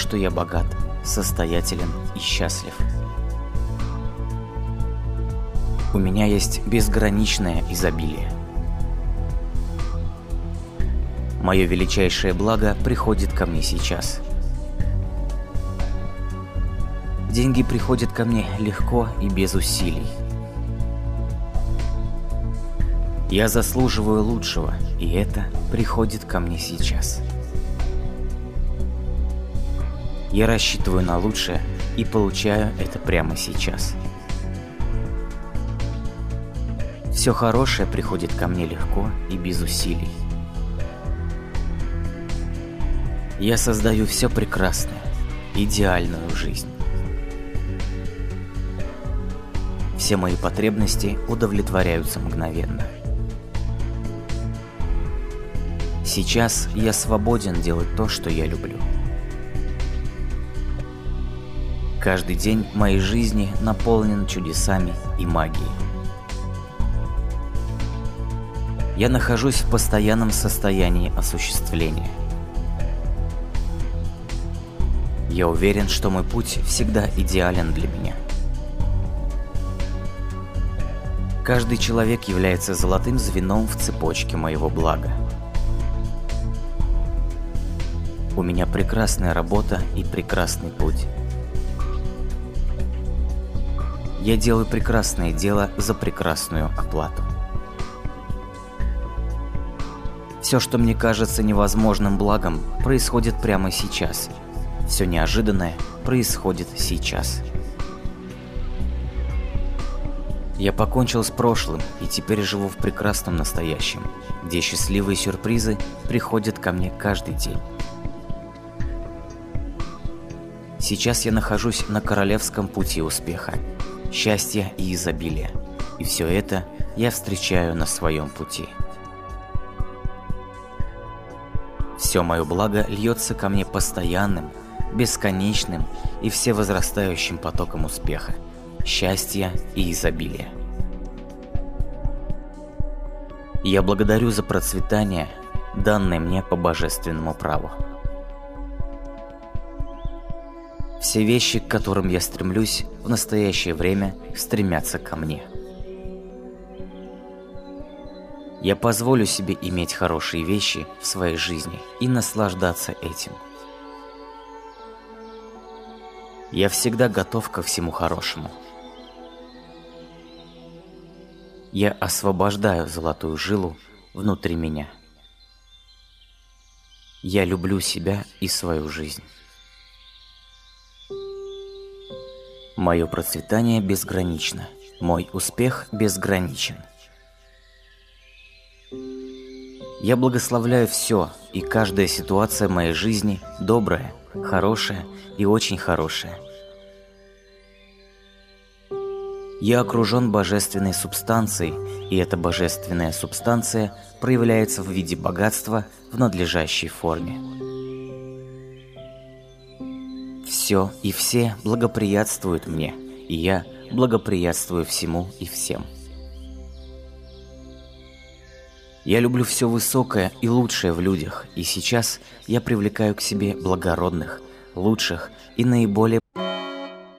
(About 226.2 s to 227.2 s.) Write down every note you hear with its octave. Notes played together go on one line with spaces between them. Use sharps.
F#3 C#4 E4 F#4 D#5 E5